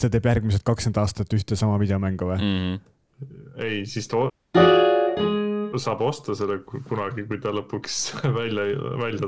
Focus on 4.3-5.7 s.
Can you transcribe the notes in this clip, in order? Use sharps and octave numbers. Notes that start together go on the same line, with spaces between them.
F4 F#4 G#4 C#5 D5
G#3 G#4